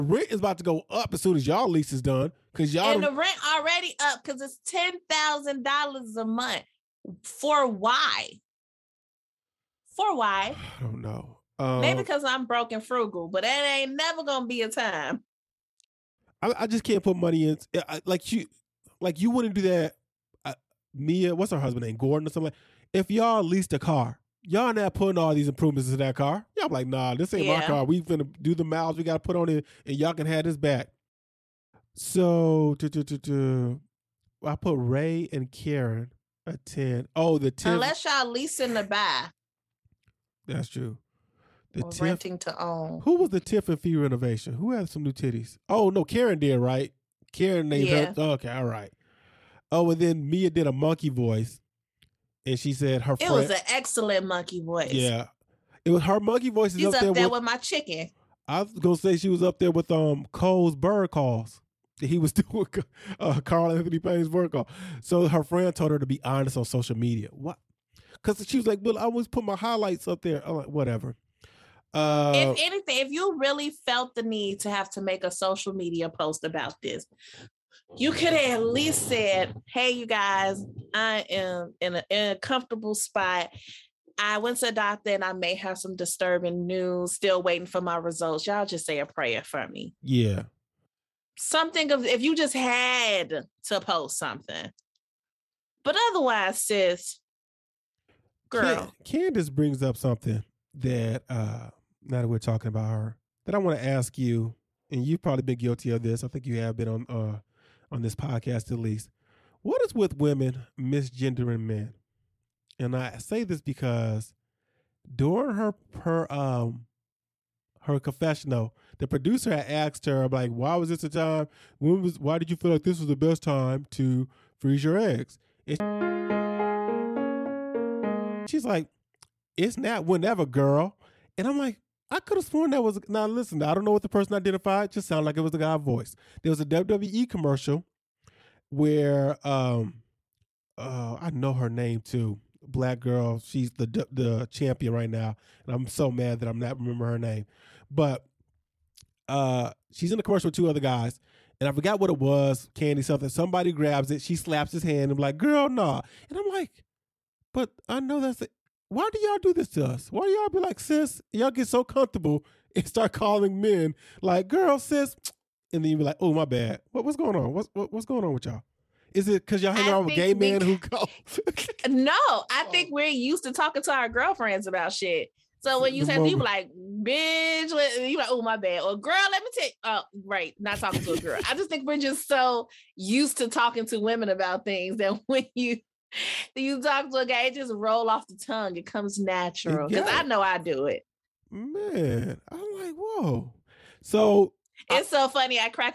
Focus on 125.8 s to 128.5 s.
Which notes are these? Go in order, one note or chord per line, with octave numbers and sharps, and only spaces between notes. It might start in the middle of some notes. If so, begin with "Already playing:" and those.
Already playing: G#3
F4
G#3
G#4
A#3
C#4
C#4
A#3
G#3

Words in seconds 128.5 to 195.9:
she's like, "It's not whenever, girl." And I'm like, I could have sworn that was now. Listen, I don't know what the person identified. Just sounded like it was the guy's voice. There was a WWE commercial where um, uh, I know her name too. Black girl. She's the the champion right now, and I'm so mad that I'm not remember her name. But uh, she's in the commercial with two other guys, and I forgot what it was. Candy something. Somebody grabs it. She slaps his hand and I'm like, "Girl, nah." And I'm like, "But I know that's it. Why do y'all do this to us? Why do y'all be like, sis? Y'all get so comfortable and start calling men like, girl, sis, and then you be like, oh my bad. What, what's going on? What's what, what's going on with y'all? Is it because y'all hang around with gay men who go? no, I think we're used to talking to our girlfriends about shit. So when you say people like, bitch, you like, oh my bad, or girl, let me take. Oh, right, not talking to a girl. I just think we're just so used to talking to women about things that when you you talk to a guy, it just roll off the tongue. It comes natural because I know I do it. Man, I'm like, whoa. So it's so funny. I crack